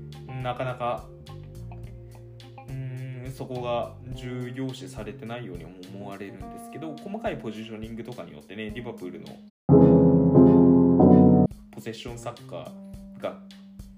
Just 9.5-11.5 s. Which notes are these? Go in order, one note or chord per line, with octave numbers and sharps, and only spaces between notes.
F2 C#3 E3 G#3
F2 C3 F3 G#3
F#2 D3 F#3 B3 D#4